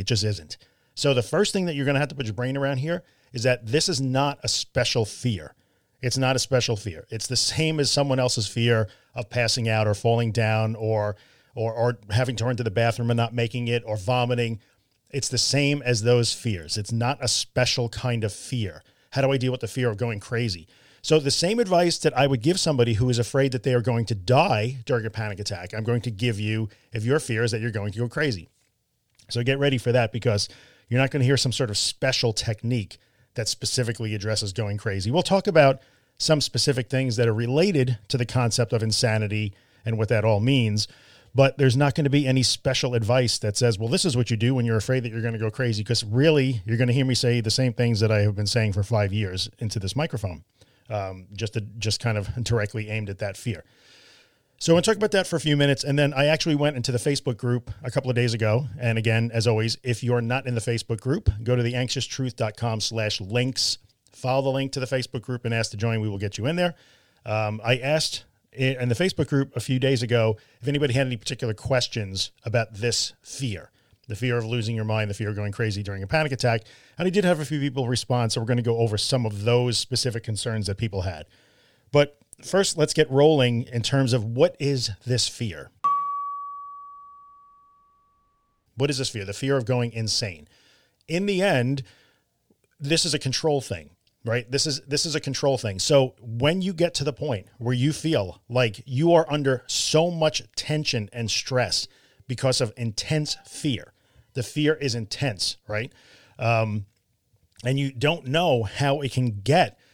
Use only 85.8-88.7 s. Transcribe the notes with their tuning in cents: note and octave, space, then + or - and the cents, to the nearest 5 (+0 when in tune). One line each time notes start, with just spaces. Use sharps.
C#6 +45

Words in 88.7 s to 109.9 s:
What is this fear? The fear of going insane. In the end, this is a control thing, right? This is this is a control thing. So when you get to the point where you feel like you are under so much tension and stress because of intense fear, the fear is intense, right? Um, and you don't know how it can get